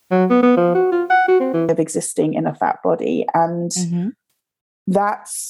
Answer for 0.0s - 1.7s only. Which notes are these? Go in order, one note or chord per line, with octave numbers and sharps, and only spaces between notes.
F#3
B3
B3
F3
F#4
F4
F#5
F#4
C4
E3